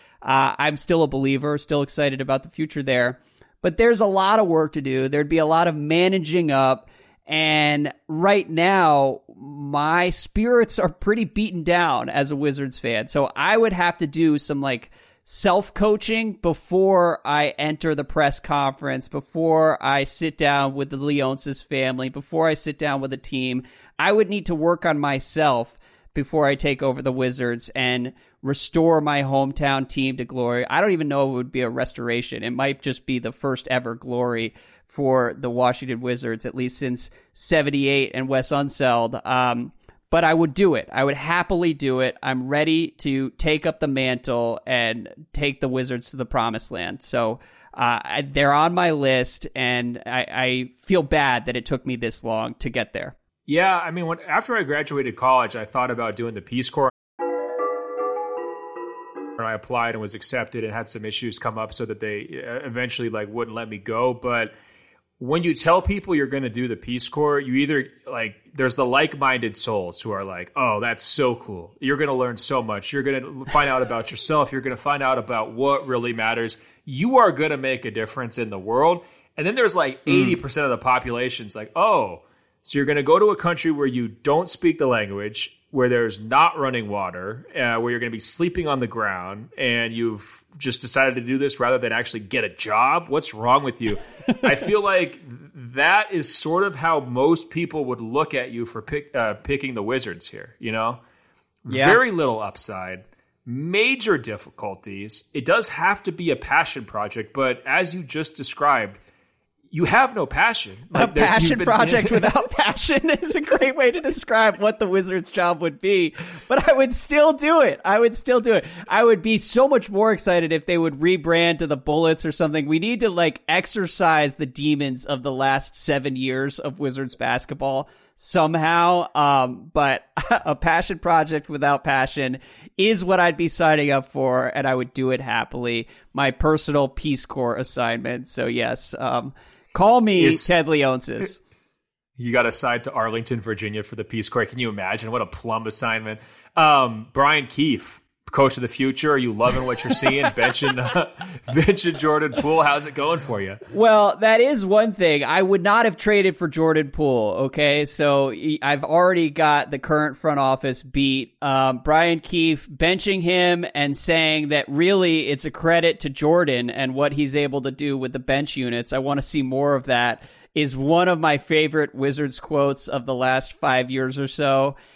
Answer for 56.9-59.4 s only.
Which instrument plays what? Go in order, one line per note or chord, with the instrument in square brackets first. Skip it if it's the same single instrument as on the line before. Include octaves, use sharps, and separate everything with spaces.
[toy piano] D4 F4 B4 G#5
F5
D5
D#5
D#4 G#4 B4 F5
D#4 G#4 B4 F#5
G#5
F4 A#4 B5
F4 A#4 B5
D4 F#4 A#4